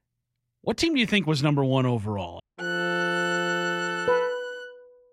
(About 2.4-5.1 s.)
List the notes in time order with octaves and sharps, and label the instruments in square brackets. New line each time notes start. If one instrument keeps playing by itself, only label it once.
[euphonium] F3 [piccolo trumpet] A4 [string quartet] F#6
[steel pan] B4